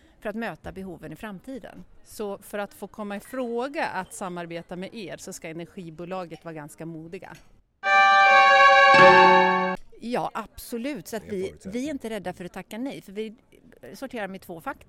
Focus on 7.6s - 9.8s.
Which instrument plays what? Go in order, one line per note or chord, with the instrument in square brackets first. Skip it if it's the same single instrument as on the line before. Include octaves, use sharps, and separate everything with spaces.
[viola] D5 [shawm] G5
[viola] C#5
[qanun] F#3 A5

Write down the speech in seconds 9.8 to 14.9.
Ja, absolut. Så att vi, vi är inte rädda för att tacka nej. För vi sorterar i två fack.